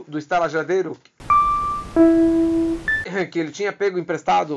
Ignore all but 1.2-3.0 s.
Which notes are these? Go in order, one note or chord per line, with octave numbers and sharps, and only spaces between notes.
D6
E4
A6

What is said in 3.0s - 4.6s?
que ele tinha pego emprestado